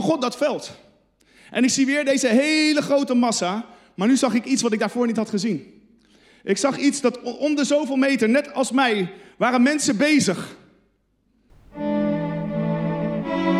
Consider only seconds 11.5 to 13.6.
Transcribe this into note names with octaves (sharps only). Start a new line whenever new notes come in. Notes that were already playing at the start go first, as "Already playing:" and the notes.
E3 G#3 D4
E3 A3 D4
F#3 C#4 E4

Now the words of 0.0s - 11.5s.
God dat veld. En ik zie weer deze hele grote massa, maar nu zag ik iets wat ik daarvoor niet had gezien. Ik zag iets dat om de zoveel meter, net als mij, waren mensen bezig.